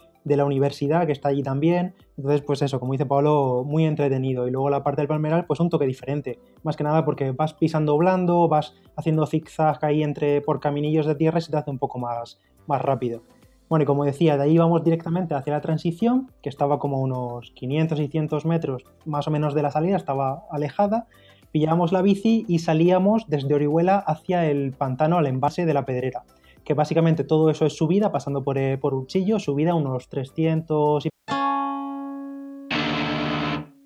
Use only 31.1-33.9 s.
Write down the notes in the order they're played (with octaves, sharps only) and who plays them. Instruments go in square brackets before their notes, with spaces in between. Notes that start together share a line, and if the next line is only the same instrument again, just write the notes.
[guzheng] C#4 F5 A5
[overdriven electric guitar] D#2 D3